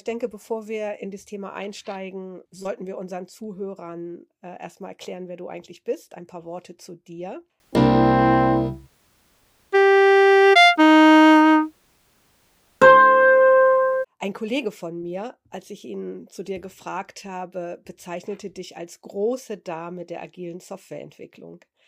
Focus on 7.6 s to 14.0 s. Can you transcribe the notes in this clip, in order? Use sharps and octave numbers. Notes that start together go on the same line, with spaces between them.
C2 A#3 C4 D4 E4
G4
F5
D#4
C5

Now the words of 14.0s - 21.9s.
Ein Kollege von mir, als ich ihn zu dir gefragt habe, bezeichnete dich als große Dame der agilen Softwareentwicklung.